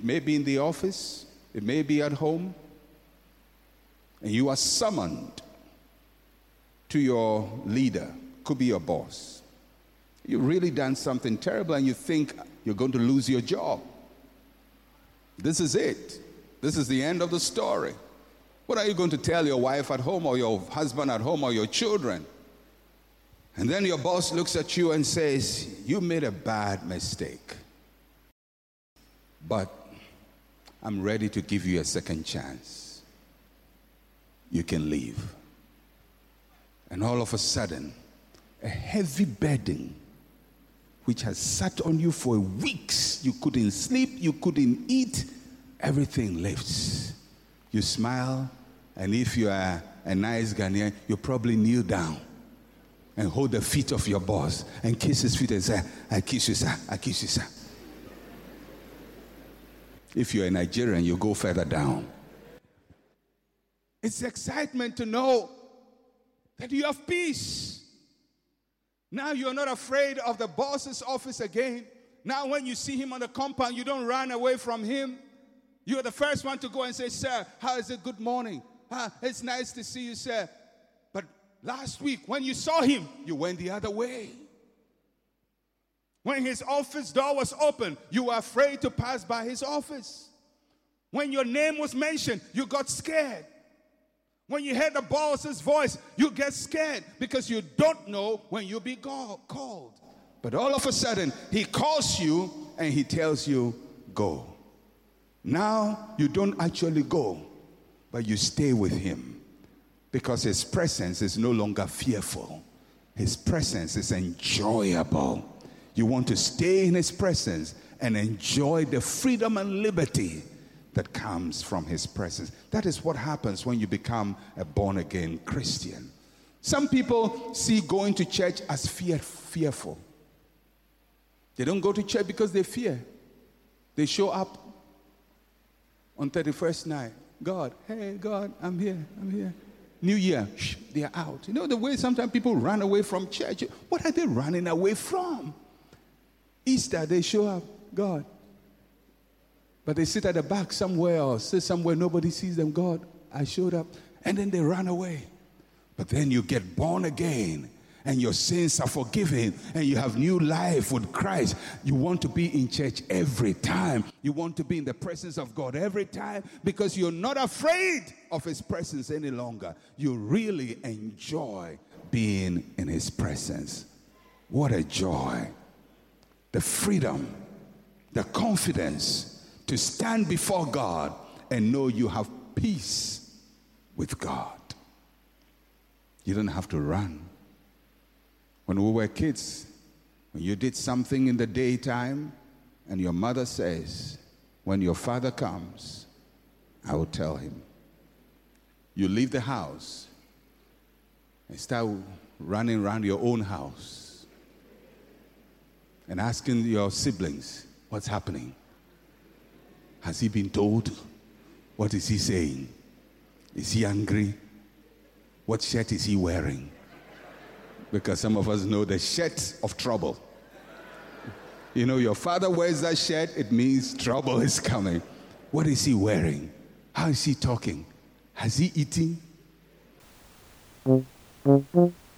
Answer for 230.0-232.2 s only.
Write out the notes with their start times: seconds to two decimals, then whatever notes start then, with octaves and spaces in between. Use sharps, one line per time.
230.87 C3
231.46 C#3
231.75 F3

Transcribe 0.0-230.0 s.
may be in the office, it may be at home, and you are summoned to your leader, could be your boss You've really done something terrible and you think you're going to lose your job. This is it. This is the end of the story. What are you going to tell your wife at home or your husband at home or your children? And then your boss looks at you and says, You made a bad mistake. But I'm ready to give you a second chance. You can leave. And all of a sudden, a heavy burden which has sat on you for weeks. You couldn't sleep, you couldn't eat, everything lifts. You smile, and if you are a nice Ghanaian, you probably kneel down and hold the feet of your boss and kiss his feet and say, I kiss you, sir, I kiss you, sir. If you're a Nigerian, you go further down. It's excitement to know that you have peace. Now you're not afraid of the boss's office again. Now, when you see him on the compound, you don't run away from him. You're the first one to go and say, Sir, how is it? Good morning. Ah, it's nice to see you, sir. But last week, when you saw him, you went the other way. When his office door was open, you were afraid to pass by his office. When your name was mentioned, you got scared. When you heard the boss's voice, you get scared because you don't know when you'll be called. But all of a sudden, he calls you and he tells you, Go. Now you don't actually go, but you stay with him because his presence is no longer fearful, his presence is enjoyable. You want to stay in his presence and enjoy the freedom and liberty that comes from his presence. That is what happens when you become a born again Christian. Some people see going to church as fear, fearful. They don't go to church because they fear. They show up on 31st night. God, hey, God, I'm here, I'm here. New Year, shh, they're out. You know the way sometimes people run away from church? What are they running away from? Easter, they show up. God, but they sit at the back somewhere or sit somewhere nobody sees them. God, I showed up. And then they run away. But then you get born again and your sins are forgiven and you have new life with Christ. You want to be in church every time. You want to be in the presence of God every time because you're not afraid of His presence any longer. You really enjoy being in His presence. What a joy! The freedom, the confidence to stand before God and know you have peace with God. You don't have to run. When we were kids, when you did something in the daytime, and your mother says, When your father comes, I will tell him. You leave the house and start running around your own house and asking your siblings, What's happening? Has he been told? What is he saying? Is he angry? What shirt is he wearing? Because some of us know the shirt of trouble. You know, your father wears that shirt, it means trouble is coming. What is he wearing? How is he talking? Has he eaten?